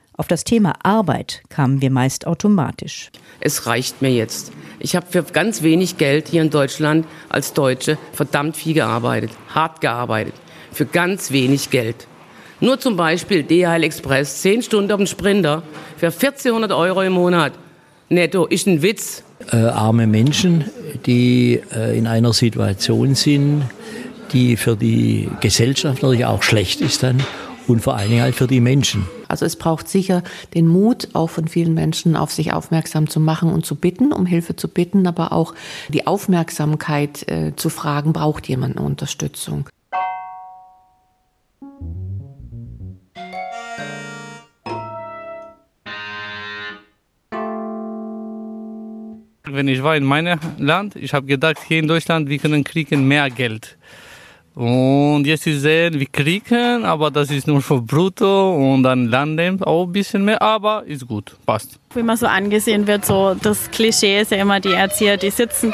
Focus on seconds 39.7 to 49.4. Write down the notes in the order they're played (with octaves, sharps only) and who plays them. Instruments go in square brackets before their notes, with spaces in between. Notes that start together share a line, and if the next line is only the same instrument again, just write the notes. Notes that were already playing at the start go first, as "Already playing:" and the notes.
[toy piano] C#5 F#5 A#5 C#6
[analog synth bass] C#4
E2
F#2
G2
C#3
A#1
A#2
A#1
F#2
[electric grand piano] F#3 [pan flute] F5
[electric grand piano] C#5 E5 [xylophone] F#5 C#7
[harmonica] A#3
[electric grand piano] D3 G#3 C#5 [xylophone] D5 G6
[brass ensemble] C#2 D#4 E5 [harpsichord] A2 F4 [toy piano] A#5
[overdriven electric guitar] G#3 D#4
[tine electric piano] A3 F4 G4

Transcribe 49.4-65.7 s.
Wenn ich war in meinem Land, ich habe gedacht, hier in Deutschland, wir können kriegen mehr Geld. Und jetzt ist sehen, wir kriegen, aber das ist nur für Brutto und dann Land auch ein bisschen mehr, aber ist gut, passt. Wie man so angesehen wird, so das Klischee ist ja immer die Erzieher, die sitzen,